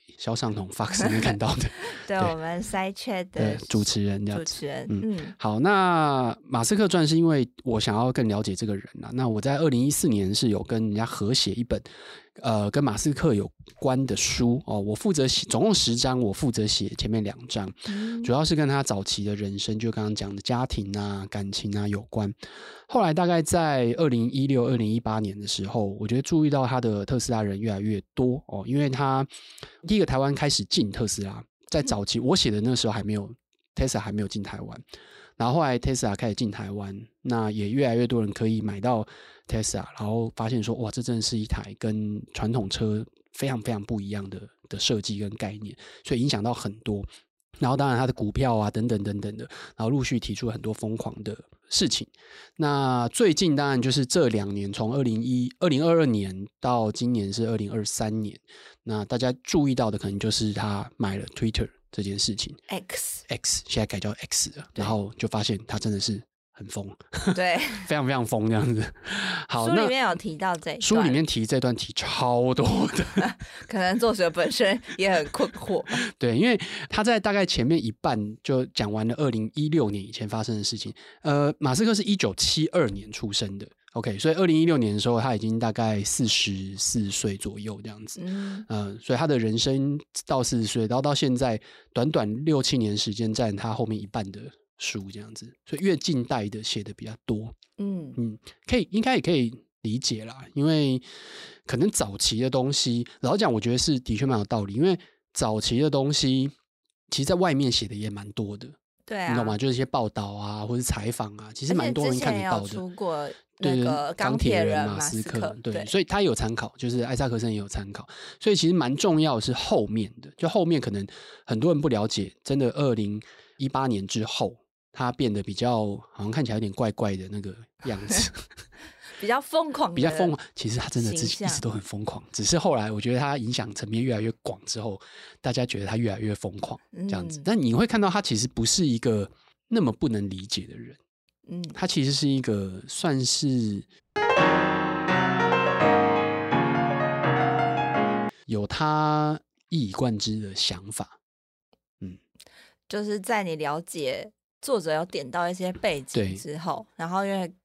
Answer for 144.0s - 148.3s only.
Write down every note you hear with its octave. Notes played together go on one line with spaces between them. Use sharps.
G#4
A#4
C5
F2 D#3 F#3 C4 C#5
C2 C3 F#3
A#4
C5
C#5
G#2 D#3 A#3 C#4 D#5
G#5
D#2 C#3 F3 G#5
F5
C#5
D#5
C2 C3 D#3 A#3 C#4 C#5
F#5
F5
F5
G#5
A#2 G#3 C#4 F5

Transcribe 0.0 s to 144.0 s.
肖上同 Fox 里面看到的。对，对我们 Side Chat 的主持人，主持人。嗯，嗯好。那马斯克传是因为我想要更了解这个人啊。那我在二零一四年是有跟人家合写一本。呃，跟马斯克有关的书哦，我负责写，总共十章，我负责写前面两章，嗯、主要是跟他早期的人生，就刚刚讲的家庭啊、感情啊有关。后来大概在二零一六、二零一八年的时候，我觉得注意到他的特斯拉人越来越多哦，因为他第一个台湾开始进特斯拉，在早期我写的那时候还没有。Tesla 还没有进台湾，然后后来 Tesla 开始进台湾，那也越来越多人可以买到 Tesla，然后发现说，哇，这真的是一台跟传统车非常非常不一样的的设计跟概念，所以影响到很多。然后当然它的股票啊等等等等的，然后陆续提出很多疯狂的事情。那最近当然就是这两年，从二零一二零二二年到今年是二零二三年，那大家注意到的可能就是他买了 Twitter。这件事情，X X 现在改叫 X 了，然后就发现他真的是 很疯，对，非常非常疯这样子。好，书里面有提到这一段，书里面提这段提超多的，可能作者本身也很困惑。对，因为他在大概前面一半就讲完了二零一六年以前发生的事情。呃，马斯克是一九七二年出生的。OK，所以二零一六年的时候，他已经大概四十四岁左右这样子，嗯、呃，所以他的人生到四十岁，然后到现在 短短六七年时间，占他后面一半的书这样子，所以越近代的写的比较多，嗯。嗯，可以应该也可以理解啦，因为可能早期的东西，老实讲，我觉得是的确蛮有道理，因为早期的东西，其实在外面写的也蛮多的。对啊，你懂吗？就是一些报道啊，或者采访啊，其实蛮多人看得到的。出过那个钢铁人马斯克，对，对，所以他有参考，就是艾萨克森也有参考，所以其实蛮重要的是后面的，就后面可能很多人不了解，真的二零一八年之后，他变得比较好像看起来有点怪怪的那个样子。比较疯狂，比较疯狂。其实他真的自己一直都很疯狂，只是后来我觉得他影响层面越来越广之后，大家觉得他越来越疯狂这样子。嗯、但你会看到他其实不是一个那么不能理解的人，嗯，他其实是一个算是